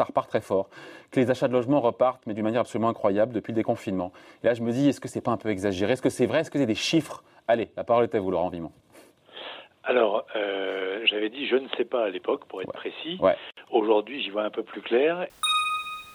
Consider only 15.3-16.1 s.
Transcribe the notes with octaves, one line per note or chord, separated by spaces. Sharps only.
D#6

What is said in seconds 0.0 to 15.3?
repart très fort, que les achats de logements repartent mais d'une manière absolument incroyable depuis le déconfinement. Et là je me dis, est-ce que c'est pas un peu exagéré? Est-ce que c'est vrai? Est-ce que c'est des chiffres? Allez, la parole est à vous, Laurent Vimon. Alors, euh, j'avais dit je ne sais pas à l'époque, pour être précis. Aujourd'hui, j'y vois un peu plus clair.